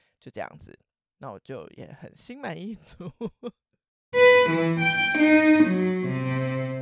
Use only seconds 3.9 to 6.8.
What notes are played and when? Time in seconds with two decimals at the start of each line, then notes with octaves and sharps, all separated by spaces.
4.15 B4
4.50 E3
4.81 G5
5.19 D#4
5.64 F#3
6.08 C3